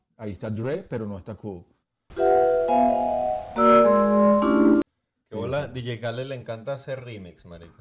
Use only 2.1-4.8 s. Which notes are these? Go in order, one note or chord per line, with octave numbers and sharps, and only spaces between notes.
F4 G4 B4 E5 F#5
B3 C5 E5 F5 G#5
D#5 F#5
A#3 F#4 A#4 D5 E6
G#3 G#4 D5 C6
A3 C#4 D4 E4 F4 G4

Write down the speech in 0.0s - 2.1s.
ahí está Dre, pero no está cool.